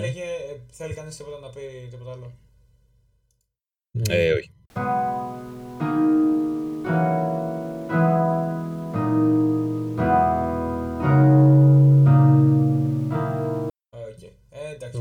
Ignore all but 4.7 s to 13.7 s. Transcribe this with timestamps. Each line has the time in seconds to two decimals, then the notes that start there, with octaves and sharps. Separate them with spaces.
4.76 B2 G#3 B3
5.80 D#3 A#3 D#4 G#4
6.84 E3 A#3 C#4 F#4
7.89 E3 G#3 B3 E4 B4
8.93 A#2 G#3 D#4
9.97 E2 B2 G#3 B3 E4
11.00 C#3 G#3 D#4 F#4 A#4
12.06 A#2 A#3 D#4
13.10 D#3 A#3 E4